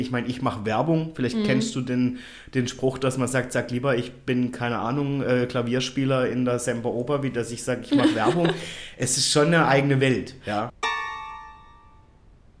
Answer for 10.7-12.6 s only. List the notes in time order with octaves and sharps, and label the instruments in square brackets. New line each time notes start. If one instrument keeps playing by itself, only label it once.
[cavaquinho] A5 A#5 C#6 D6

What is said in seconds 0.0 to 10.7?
Ich meine, ich mache Werbung, vielleicht mhm. kennst du den, den Spruch, dass man sagt, sag lieber, ich bin, keine Ahnung, äh, Klavierspieler in der Semper Oper, wie dass ich sage, ich mache Werbung. es ist schon eine eigene Welt, ja.